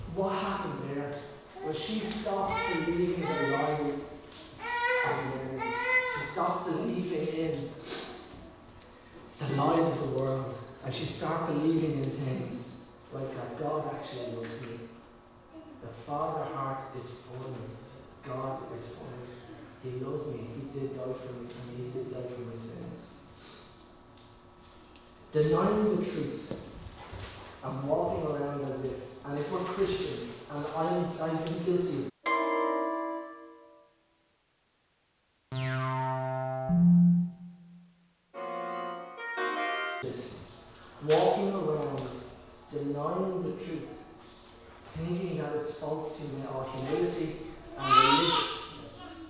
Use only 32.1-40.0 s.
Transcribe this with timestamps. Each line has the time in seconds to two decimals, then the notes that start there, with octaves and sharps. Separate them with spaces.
32.26 C#4 D#4 E4 A#4 D5 C6
35.52 C3
36.69 F3
38.34 F3 A#3 B3 C#4 F#4
39.18 A#4
39.36 A#3 C4 D#4 F#4
39.56 F4 G4 D#5 F5